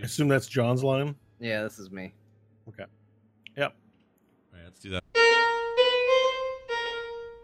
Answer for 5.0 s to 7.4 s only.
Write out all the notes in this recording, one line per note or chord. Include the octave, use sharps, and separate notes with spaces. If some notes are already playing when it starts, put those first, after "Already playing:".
A#4
B4
C5
A#4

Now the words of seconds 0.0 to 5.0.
I assume that's John's line. Yeah, this is me. Okay. Yep. All right, let's do that.